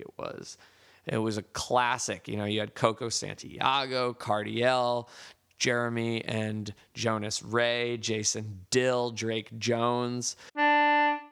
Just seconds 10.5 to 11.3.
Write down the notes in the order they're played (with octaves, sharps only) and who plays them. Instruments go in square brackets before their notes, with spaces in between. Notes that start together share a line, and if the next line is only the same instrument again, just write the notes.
[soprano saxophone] D4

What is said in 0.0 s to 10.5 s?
it was. It was a classic. You know, you had Coco Santiago, Cardiel, Jeremy and Jonas Ray, Jason Dill, Drake Jones.